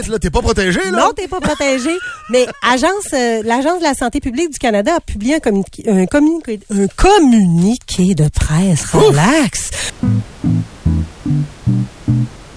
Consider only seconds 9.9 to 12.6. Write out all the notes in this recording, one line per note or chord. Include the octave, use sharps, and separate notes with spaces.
A2 G3 B3
A2 E3 B3 D4
E2 E3 A3 D4
D3 B3 D4
B2 G3 D4
B2 A3 D4